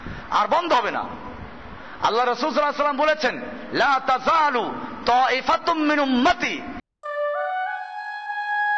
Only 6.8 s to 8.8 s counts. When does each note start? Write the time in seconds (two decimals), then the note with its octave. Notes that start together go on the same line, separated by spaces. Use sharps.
7.04 D5
7.35 F#5
7.67 G#5
8.28 G#5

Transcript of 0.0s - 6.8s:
আর বন্ধ হবে না। আল্লাহ রসুল সাল্লাম বলেছেন, লা তাজালু তাইফাতুম মিন উম্মতি।